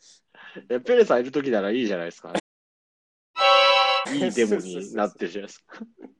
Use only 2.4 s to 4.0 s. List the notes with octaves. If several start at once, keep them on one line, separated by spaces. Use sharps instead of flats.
C5 C#5 G5 B5 E6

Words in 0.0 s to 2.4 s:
でペレさんいる時ならいいじゃないですか。